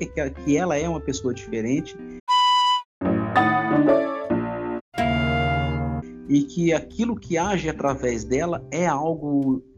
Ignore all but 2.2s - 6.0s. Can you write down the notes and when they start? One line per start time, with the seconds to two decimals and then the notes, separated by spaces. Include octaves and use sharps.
2.28 B5
3.01 A1 F#2
3.36 A2 D#3 F#5 B5 D#6 A6
3.71 D3 D4 D#4
3.86 C#4 E4 A4 C#5 D5
4.30 A#1
4.98 D#2 C#3 A#3 E4 F5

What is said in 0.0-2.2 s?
que ela é uma pessoa diferente